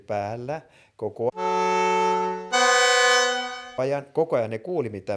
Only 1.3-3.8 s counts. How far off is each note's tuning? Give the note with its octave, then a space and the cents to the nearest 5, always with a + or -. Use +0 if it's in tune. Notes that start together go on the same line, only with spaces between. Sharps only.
F#3 +0 A4 +10
B3 +0 C5 +5 F#5 +35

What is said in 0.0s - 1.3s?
päällä, koko